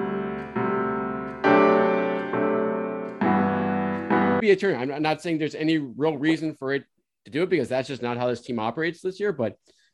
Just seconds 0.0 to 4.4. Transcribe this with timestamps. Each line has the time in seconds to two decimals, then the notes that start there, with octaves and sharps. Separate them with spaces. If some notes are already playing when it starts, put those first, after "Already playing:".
Already playing: D2 C3 G3
0.56 D2 C3 G3
1.44 C3 F#3 A3 D4 G4
2.33 C3 F#3 A3 D4 G4
3.21 G2 E3 B3 F#4
4.10 G2 E3 B3 F#4